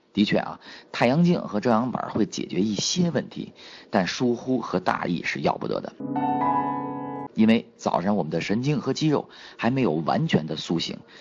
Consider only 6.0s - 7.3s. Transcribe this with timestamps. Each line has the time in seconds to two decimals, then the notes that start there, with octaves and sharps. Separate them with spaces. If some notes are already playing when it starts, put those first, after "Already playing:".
Already playing: C#3 G#3 B3 D4
6.16 F#5 A5
6.41 G#5 B5